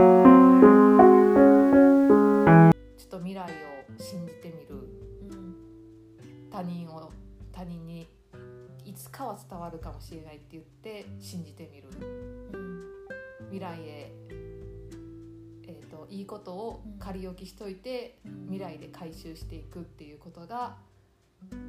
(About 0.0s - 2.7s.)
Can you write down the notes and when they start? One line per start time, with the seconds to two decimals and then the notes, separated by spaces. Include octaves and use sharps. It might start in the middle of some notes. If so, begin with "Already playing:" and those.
Already playing: F#3 A#3
0.25 C4
0.62 G#3
0.99 F#4
1.36 C#4
1.73 C#4
2.10 G#3
2.47 E3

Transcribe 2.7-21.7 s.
ちょっと未来を信じてみる。うん他人を他人にいつかは伝わるかもしれないって言って信じてみる。うん未来へ、えー、といいことを仮置きしといてうん未来で回収していくっていうことが